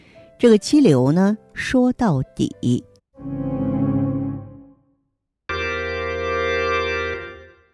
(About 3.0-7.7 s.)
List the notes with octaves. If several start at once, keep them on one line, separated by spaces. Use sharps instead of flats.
G#1 C#3 E3 C4 C#4
E2 F4 G4 A#4 C5 D6